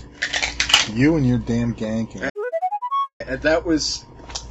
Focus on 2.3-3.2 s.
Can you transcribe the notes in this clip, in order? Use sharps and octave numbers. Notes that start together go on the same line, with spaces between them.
G#4
B4
E5
F#5
G#5
B5
C#6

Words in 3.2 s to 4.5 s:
I, that was